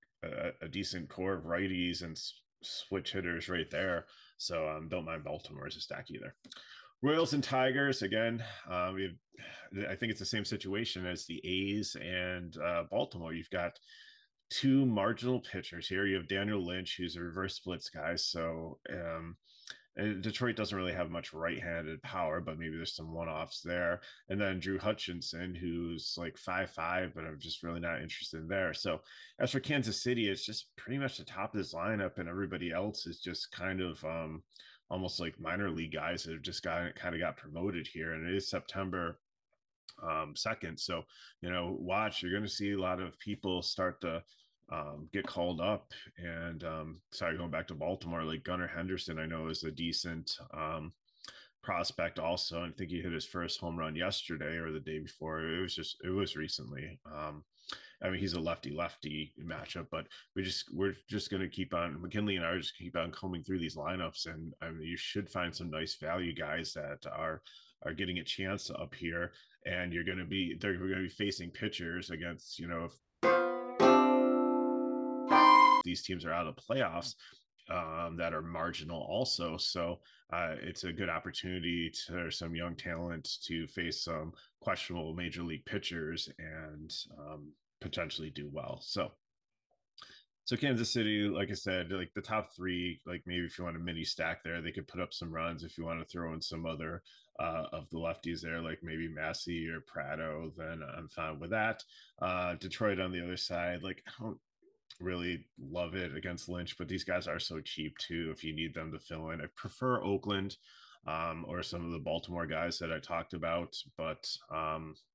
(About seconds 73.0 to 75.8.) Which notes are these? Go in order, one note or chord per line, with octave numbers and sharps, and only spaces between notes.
B3 F4 C5
F3 C4 D4 G4 E5
D#4 D5 G5 B5 C6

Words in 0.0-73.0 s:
a, a decent core of righties and switch hitters right there. So um, don't mind Baltimore as a stack either. Royals and Tigers again. Uh, we have, I think it's the same situation as the A's and uh, Baltimore. You've got two marginal pitchers here. You have Daniel Lynch, who's a reverse splits guy. So um, Detroit doesn't really have much right-handed power, but maybe there's some one-offs there. And then Drew Hutchison, who's like five-five, but I'm just really not interested in there. So as for Kansas City, it's just pretty much the top of this lineup, and everybody else is just kind of um, almost like minor league guys that have just got kind of got promoted here. And it is September um, second. So, you know, watch, you're going to see a lot of people start to um, get called up. And um, sorry, going back to Baltimore, like Gunnar Henderson, I know is a decent um, prospect also. And I think he hit his first home run yesterday or the day before. It was just, it was recently. Um, I mean, he's a lefty lefty matchup, but we just we're just going to keep on McKinley and I are just keep on combing through these lineups, and I mean, you should find some nice value guys that are are getting a chance up here, and you're going to be they're going to be facing pitchers against you know if